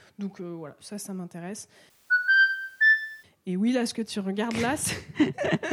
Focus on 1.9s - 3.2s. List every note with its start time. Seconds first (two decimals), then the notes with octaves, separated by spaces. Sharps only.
2.10 F#6
2.28 G6
2.81 A6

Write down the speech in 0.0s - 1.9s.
Donc euh, voilà, ça, ça m'intéresse.